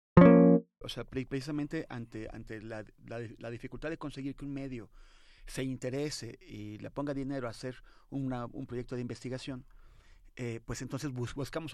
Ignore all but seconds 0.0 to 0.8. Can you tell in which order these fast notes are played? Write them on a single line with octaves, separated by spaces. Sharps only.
F3 C#4 A#3